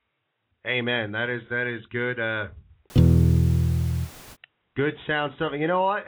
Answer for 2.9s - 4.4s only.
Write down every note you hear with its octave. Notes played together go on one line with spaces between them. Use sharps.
E2 B2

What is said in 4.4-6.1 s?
good sound stuff. You know what?